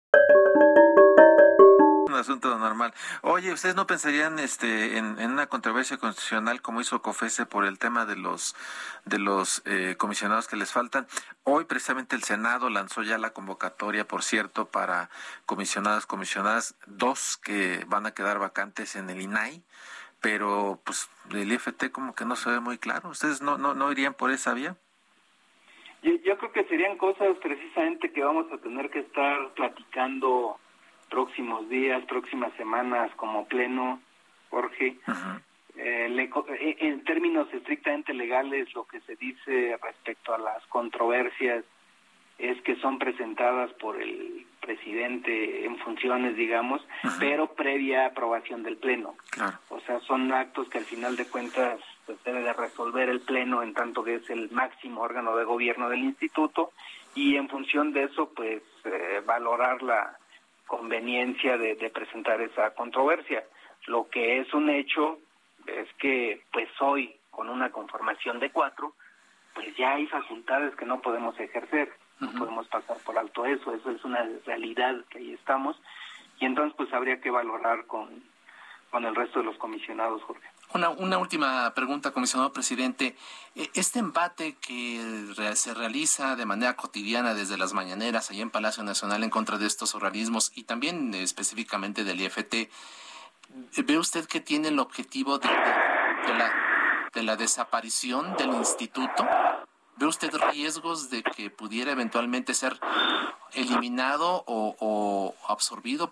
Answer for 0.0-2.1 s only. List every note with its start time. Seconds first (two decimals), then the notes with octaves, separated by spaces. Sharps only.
0.14 C#5 D5
0.29 D5
0.35 G4
0.46 C#5
0.55 D#4
0.61 D5
0.76 E4 D5
0.97 G4 D5
1.17 E4 C#5 D#5
1.38 C#5 D5
1.59 G4
1.79 D#4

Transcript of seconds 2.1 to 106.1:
un asunto normal. Oye, ¿ustedes no pensarían este, en, una controversia constitucional como hizo COFESE por el tema de los, de los eh, comisionados que les faltan? Hoy precisamente el Senado lanzó ya la convocatoria, por cierto, para comisionadas, comisionadas, dos que van a quedar vacantes en el INAI pero pues el IFT como que no se ve muy claro. ¿Ustedes no, no, no irían por esa vía? Yo, creo que serían cosas precisamente que vamos a tener que estar platicando próximos días, próximas semanas como pleno, Jorge. Eh, eh, en términos estrictamente legales, lo que se dice respecto a las controversias es que son presentadas por el presidente en funciones, digamos, pero previa aprobación del Pleno. O sea, son actos que al final de cuentas pues debe de resolver el Pleno en tanto que es el máximo órgano de gobierno del instituto y en función de eso pues eh, valorar la conveniencia de, presentar esa controversia. Lo que es un hecho es que pues hoy con una conformación de cuatro pues ya hay facultades que no podemos ejercer, no podemos pasar por alto eso, eso es una realidad que ahí estamos y entonces pues habría que valorar con, con el resto de los comisionados, Jorge. Una, una última pregunta, comisionado presidente. E, este embate que se realiza de manera cotidiana desde las mañaneras allá en Palacio Nacional en contra de estos organismos y también específicamente del IFT, ¿ve usted que tiene el objetivo de, la, de la desaparición del instituto? ¿Ve usted riesgos de que pudiera eventualmente ser eliminado o, absorbido